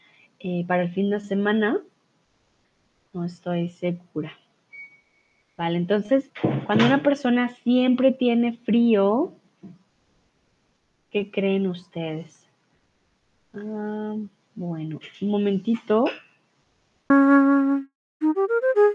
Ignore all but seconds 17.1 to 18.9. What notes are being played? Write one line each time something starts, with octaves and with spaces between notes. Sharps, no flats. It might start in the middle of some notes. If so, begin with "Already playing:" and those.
Already playing: C#4
D#4
G4
A#4
C5
G#4